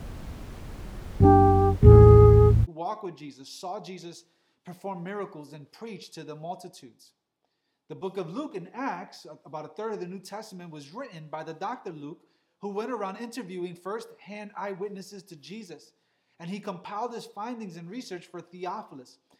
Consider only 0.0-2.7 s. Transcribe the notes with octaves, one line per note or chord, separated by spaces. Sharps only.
F#1 A#2 D4 G4
A1 D#2 A2 G#4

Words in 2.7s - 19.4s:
walked with Jesus, saw Jesus perform miracles, and preach to the multitudes. The book of Luke and Acts, about a third of the New Testament, was written by the doctor Luke, who went around interviewing first hand eyewitnesses to Jesus and he compiled his findings and research for Theophilus.